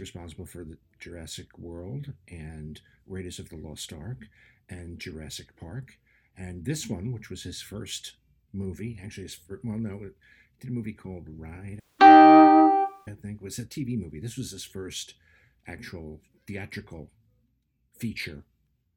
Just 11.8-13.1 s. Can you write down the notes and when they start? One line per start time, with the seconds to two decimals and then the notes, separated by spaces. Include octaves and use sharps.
12.01 D#4 G4